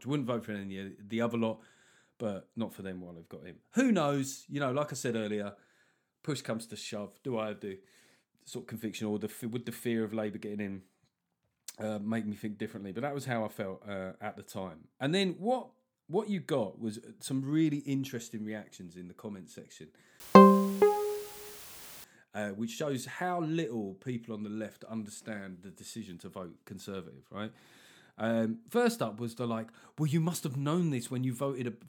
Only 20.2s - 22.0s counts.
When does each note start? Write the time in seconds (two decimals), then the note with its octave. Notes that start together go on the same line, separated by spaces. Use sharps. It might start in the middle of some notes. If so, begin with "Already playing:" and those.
20.35 G3 C5
20.82 G#4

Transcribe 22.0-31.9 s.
uh, which shows how little people on the left understand the decision to vote Conservative, right? Um, first up was the like, well, you must have known this when you voted